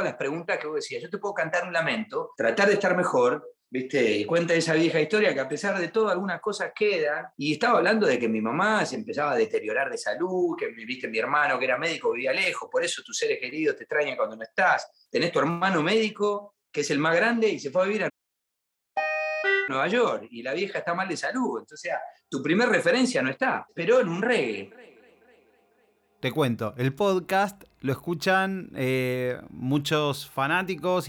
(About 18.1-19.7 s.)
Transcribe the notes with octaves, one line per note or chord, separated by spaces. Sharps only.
D#5 G5
G4 F#6 B6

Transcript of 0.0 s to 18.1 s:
las preguntas que vos decías. Yo te puedo cantar un lamento, tratar de estar mejor, ¿viste? Y cuenta esa vieja historia que a pesar de todo algunas cosas quedan. Y estaba hablando de que mi mamá se empezaba a deteriorar de salud, que viste mi hermano que era médico vivía lejos, por eso tus seres queridos te extrañan cuando no estás. Tenés tu hermano médico que es el más grande y se fue a vivir a